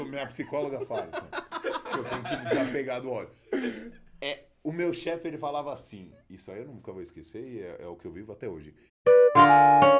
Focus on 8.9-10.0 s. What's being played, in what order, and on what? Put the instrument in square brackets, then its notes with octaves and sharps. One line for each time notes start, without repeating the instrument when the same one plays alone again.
[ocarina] B4 [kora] D5
[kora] D3 F4 A#4 [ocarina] C6
[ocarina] G#5
[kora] C#4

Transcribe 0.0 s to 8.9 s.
Minha psicóloga fala isso. Que eu tenho que me desapegar do ódio. É, o meu chefe, ele falava assim, isso aí eu nunca vou esquecer e é, é o que eu vivo até hoje.